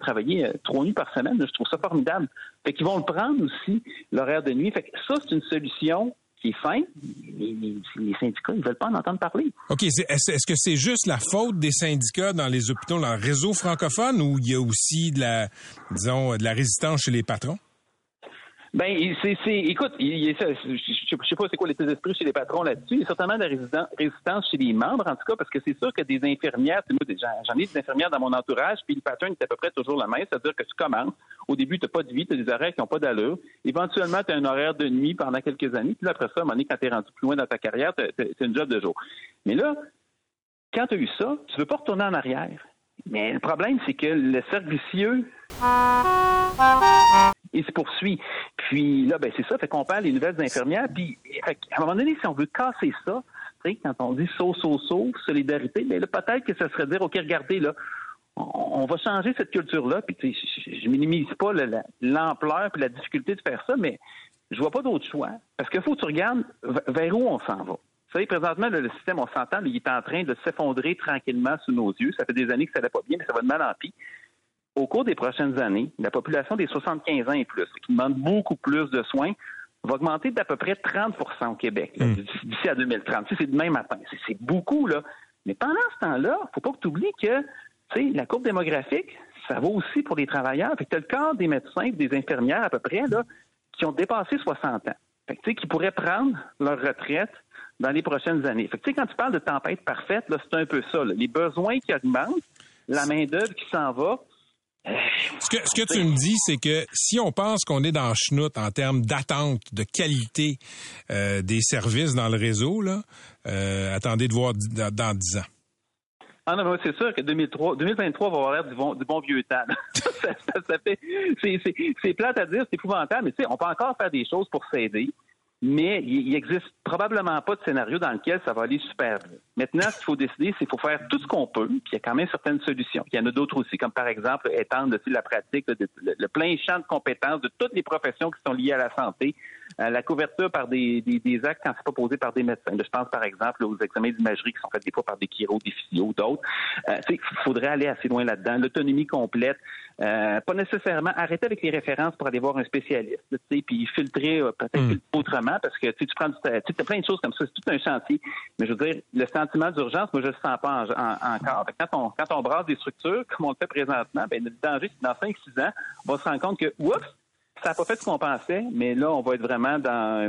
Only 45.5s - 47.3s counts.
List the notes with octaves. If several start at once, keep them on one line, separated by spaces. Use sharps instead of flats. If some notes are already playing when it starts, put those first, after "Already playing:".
B3
F#4
C4 G5
G4 A#5
G3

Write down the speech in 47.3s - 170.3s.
il se poursuit. Puis là, ben c'est ça, fait qu'on perd les nouvelles infirmières. Puis qu'à un moment donné, si on veut casser ça, quand on dit saut, saut, saut, solidarité, ben là, peut-être que ça serait dire, OK, regardez, là, on, va changer cette culture-là. Puis, je, je minimise pas le- la- l'ampleur et la difficulté de faire ça, mais je vois pas d'autre choix. Parce qu'il faut que tu regardes vers où on s'en va. Vous savez, présentement, là, le système, on s'entend, il est en train de s'effondrer tranquillement sous nos yeux. Ça fait des années que ça n'allait pas bien, mais ça va de mal en pis. Au cours des prochaines années, la population des 75 ans et plus, qui demande beaucoup plus de soins, va augmenter d'à peu près 30% au Québec là, d'ici à 2030. Tu sais, C'est demain matin. C'est- C'est beaucoup, là. Mais pendant ce temps-là, faut pas que tu oublies que tu sais, la courbe démographique, ça vaut aussi pour les travailleurs. Fait que tu as le quart des médecins des infirmières à peu près là, qui ont dépassé 60 ans. Fait que, tu sais, qui pourraient prendre leur retraite dans les prochaines années. Fait que, tu sais, quand tu parles de tempête parfaite, là, c'est un peu ça. là. Les besoins qui augmentent, la main-d'œuvre qui s'en va. Ce que, tu me dis, c'est que si on pense qu'on est dans chenoute en termes d'attente, de qualité euh, des services dans le réseau, euh, attendez de voir dans, dans 10 ans. Ah non, c'est sûr que 2003, 2023 va avoir l'air du bon, vieux temps. c'est, plate à dire, c'est épouvantable, mais on peut encore faire des choses pour s'aider, mais il, il existe probablement pas de scénario dans lequel ça va aller super bien. Maintenant, ce qu'il faut décider, c'est qu'il faut faire tout ce qu'on peut, puis il y a quand même certaines solutions. Il y en a d'autres aussi, comme par exemple étendre la pratique, le, le plein champ de compétences de toutes les professions qui sont liées à la santé, euh, la couverture par des, des, des actes quand c'est pas posé par des médecins. Je pense par exemple aux examens d'imagerie qui sont faits des fois par des chiro, des physios, d'autres. Euh, il faudrait aller assez loin là-dedans. L'autonomie complète, euh, pas nécessairement arrêter avec les références pour aller voir un spécialiste, tu sais, puis filtrer euh, peut-être autrement parce que tu sais, tu prends du, t'as plein de choses comme ça, c'est tout un chantier. Mais je veux dire, le sentiment d'urgence, moi je le sens pas en- en- encore. Fait Quand on quand on brasse des structures comme on le fait présentement, ben le danger c'est que dans 5-6 ans, on va se rendre compte que oups, ça n'a pas fait ce qu'on pensait, mais là, on va être vraiment dans un